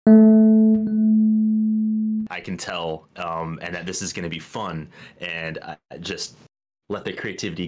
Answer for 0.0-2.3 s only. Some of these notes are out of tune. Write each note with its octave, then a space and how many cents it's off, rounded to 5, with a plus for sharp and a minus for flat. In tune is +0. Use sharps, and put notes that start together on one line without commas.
A3 -10
A3 -25